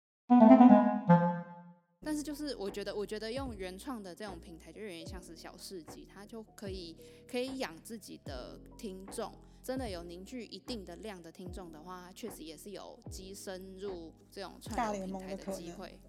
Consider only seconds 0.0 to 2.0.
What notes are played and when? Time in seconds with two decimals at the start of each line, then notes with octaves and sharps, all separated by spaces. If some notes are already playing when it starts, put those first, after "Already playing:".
0.30 B3
0.40 A3
0.49 C4
0.60 B3
0.69 G#3
1.09 F3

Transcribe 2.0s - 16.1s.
但是就是我觉得，我觉得用原创的这种平台，就有点像是小市集，它就可以可以养自己的听众。真的有凝聚一定的量的听众的话，确实也是有跻身入这种串流平台的机会。